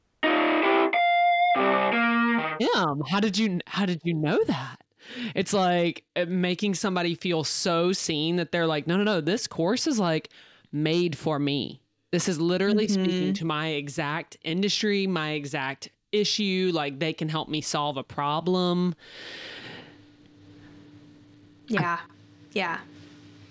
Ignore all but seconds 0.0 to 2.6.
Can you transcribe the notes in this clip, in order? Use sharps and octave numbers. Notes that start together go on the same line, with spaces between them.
D#4 F4
E4 G4
F5
C3 G3
A#3
D#3